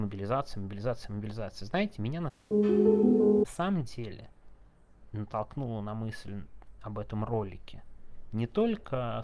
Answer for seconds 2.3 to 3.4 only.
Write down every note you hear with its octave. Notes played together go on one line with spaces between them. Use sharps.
G#3
F#4
A4
B3
G#3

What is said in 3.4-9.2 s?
самом деле натолкнуло на мысль об этом ролике. не только